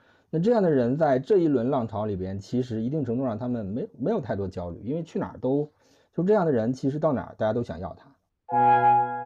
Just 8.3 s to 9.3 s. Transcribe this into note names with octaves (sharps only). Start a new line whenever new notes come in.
B2 B4 F5 G#5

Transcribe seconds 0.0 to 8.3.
那这样的人在这一轮浪潮里边，其实一定程度上他们没没有太多焦虑，因为去哪儿都。就这样的人，其实到哪儿大家都想要他，